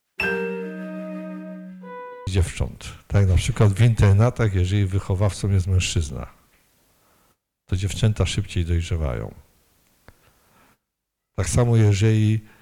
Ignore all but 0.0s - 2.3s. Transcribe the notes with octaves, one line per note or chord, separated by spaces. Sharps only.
F#3 G3 A#4 G6 E7
D#4 D#5
B4